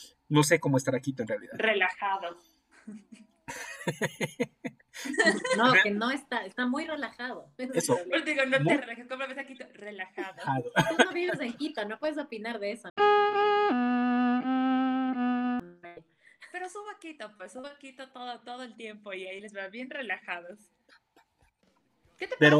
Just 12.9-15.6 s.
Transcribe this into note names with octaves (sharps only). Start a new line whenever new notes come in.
G#4
G#4
B3
C4
B3